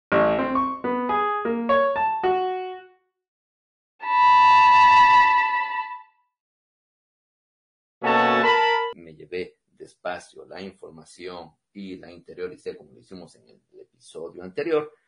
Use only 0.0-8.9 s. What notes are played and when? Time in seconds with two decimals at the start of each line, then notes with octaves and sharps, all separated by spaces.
0.12 A1
0.39 C4
0.55 C#6
0.84 B3
1.09 G#4
1.45 A#3
1.69 C#5
1.96 A5
2.23 F#4
4.05 A5 B5
8.03 B2 A#3 C#4 F#4 A4 A5
8.44 A#4 A5 B5